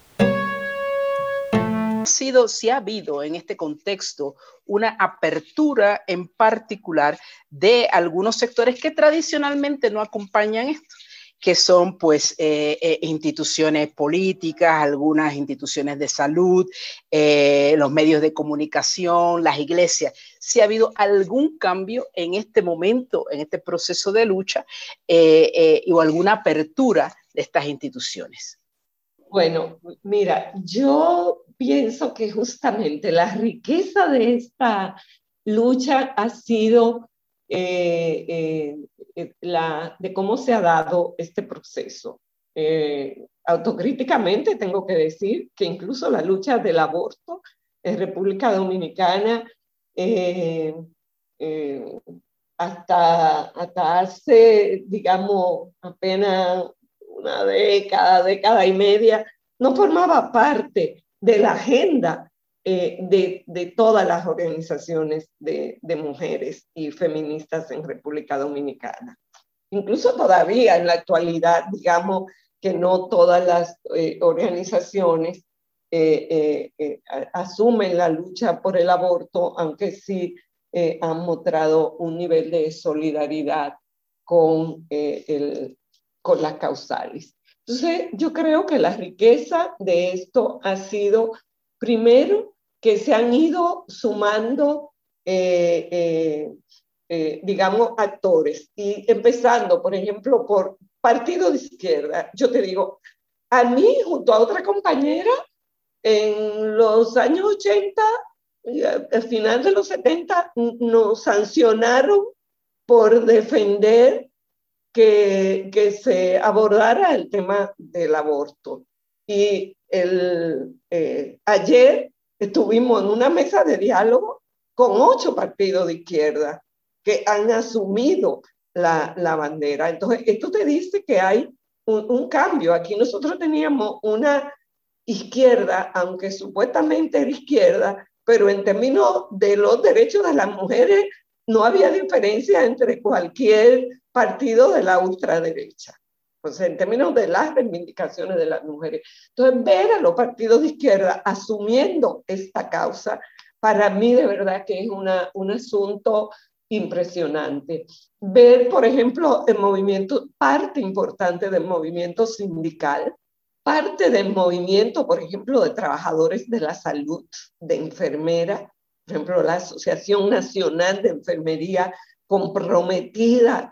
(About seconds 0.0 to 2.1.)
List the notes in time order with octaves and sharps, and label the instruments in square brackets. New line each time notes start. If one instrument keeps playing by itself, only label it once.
[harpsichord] G3 A#3 B3 [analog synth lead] C#5
[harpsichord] A2 F3 [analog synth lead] A3